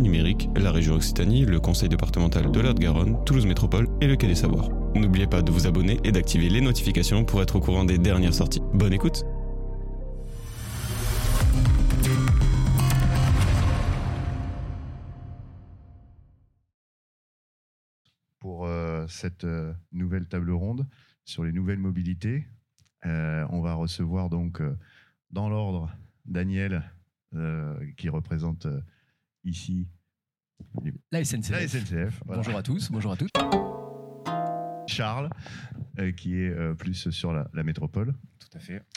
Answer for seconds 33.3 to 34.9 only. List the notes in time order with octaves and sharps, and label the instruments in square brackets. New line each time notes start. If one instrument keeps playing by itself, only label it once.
[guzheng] C#3 A3 B3 [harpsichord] C#5 D#5
[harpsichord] G3
[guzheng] E3 D#4 F4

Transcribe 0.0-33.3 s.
numérique, la région Occitanie, le conseil départemental de de garonne Toulouse Métropole et le Quai des Savoirs. N'oubliez pas de vous abonner et d'activer les notifications pour être au courant des dernières sorties. Bonne écoute cette euh, nouvelle table ronde sur les nouvelles mobilités. Euh, on va recevoir donc dans l'ordre Daniel qui représente ici la SNCF. La SNCF Bonjour à tous, bonjour à toutes.